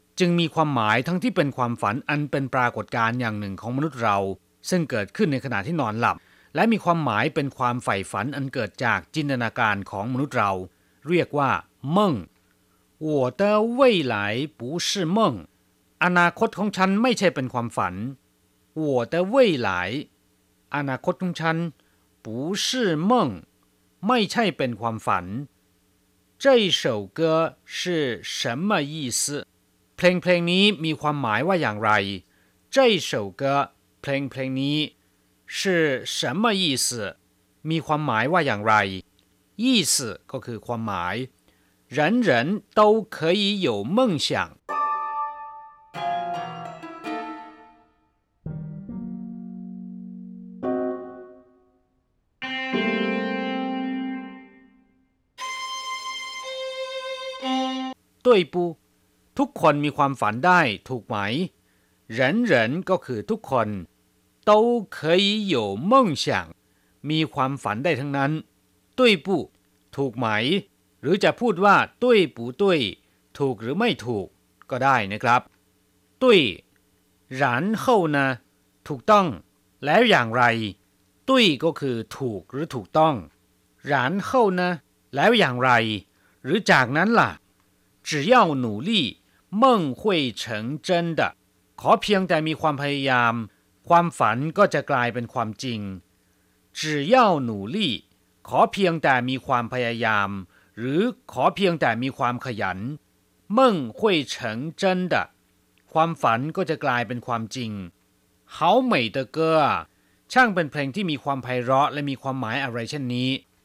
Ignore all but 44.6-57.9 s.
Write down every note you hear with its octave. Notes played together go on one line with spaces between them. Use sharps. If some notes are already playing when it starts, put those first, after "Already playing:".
D5 A5 D6 D#6
A#2 F3 F#3 C5 F5 G#5
E2 B2 A#3 A#5
E5
E4
A3 A#3 D#4 A4
D#3 G3
F#3 A#3
C4 F#4 D#5
C4
G3 A3 A#3 C4
C6
C5
C4